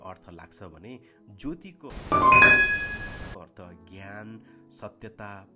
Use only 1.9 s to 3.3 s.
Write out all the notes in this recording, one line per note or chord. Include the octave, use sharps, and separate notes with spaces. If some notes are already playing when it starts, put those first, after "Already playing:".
D6
C6
D#7
G#6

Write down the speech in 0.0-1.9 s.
अर्थ लाग्छ भने ज्योतिको